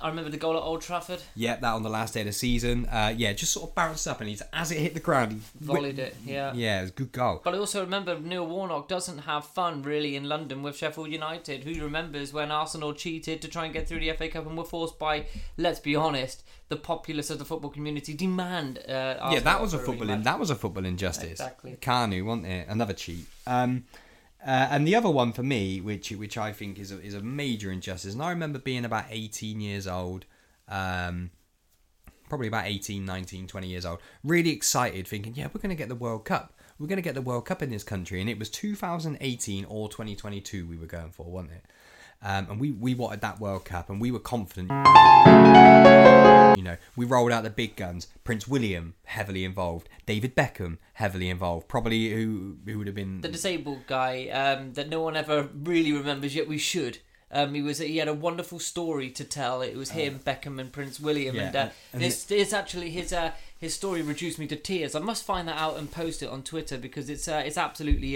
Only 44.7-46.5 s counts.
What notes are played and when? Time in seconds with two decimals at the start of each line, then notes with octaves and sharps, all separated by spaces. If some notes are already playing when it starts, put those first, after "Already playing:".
Already playing: C#3
44.85 C6
44.95 A5
45.05 G#5
45.25 C#3 F#3 A3 E5
45.45 G#5
45.55 F#5
45.65 E5
45.85 C#5
46.05 C5
46.24 G#4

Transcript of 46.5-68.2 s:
You know, we rolled out the big guns. Prince William heavily involved. David Beckham heavily involved. Probably who who would have been the disabled guy um, that no one ever really remembers yet we should. Um, he was he had a wonderful story to tell. It was him, Beckham, and Prince William, Uh, yeah, and, uh, and this it's actually his uh, his story reduced me to tears. I must find that out and post it on Twitter because it's uh, it's absolutely